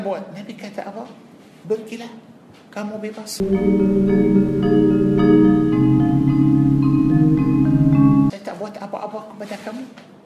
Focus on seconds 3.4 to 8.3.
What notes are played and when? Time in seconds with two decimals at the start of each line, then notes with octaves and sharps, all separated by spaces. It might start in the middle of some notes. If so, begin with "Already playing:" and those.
Already playing: G3
3.53 F3 A#3 D#4 G#4
3.80 C#3
4.08 F3 A#3 D#4 G#4
4.35 C#3 G3
4.62 F3 A#3 D#4 G#4
4.91 C#3
5.18 F3 A#3 D#4 G#4
5.45 F3
5.72 C3 G#3 C4 D#4
6.00 C#3 F3
6.28 G#3 C4 D#4
6.55 F3
6.83 G#3 C4 D#4
7.10 D#3 F3
7.37 C#3 G#3 C4 D#4
7.65 D#3
7.93 G#3 C#4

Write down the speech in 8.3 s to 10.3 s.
Saya tak buat apa-apa kepada kamu.